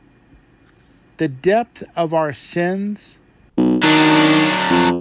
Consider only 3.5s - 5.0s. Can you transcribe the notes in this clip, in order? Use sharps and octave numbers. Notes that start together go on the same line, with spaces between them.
B1
D#3 F#3 D4
F2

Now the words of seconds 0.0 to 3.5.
The depth of our sins